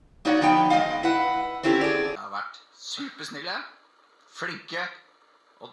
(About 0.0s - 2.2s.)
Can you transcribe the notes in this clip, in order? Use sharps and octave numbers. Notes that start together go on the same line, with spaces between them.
A#3 D#4 F#4 C#5 D5 F#5
F3 B3 D#4 G5
G#3 A#3 D#5 F5
E4 B4 F#5
C4 C#4 E4 G4 A4
G#4 D5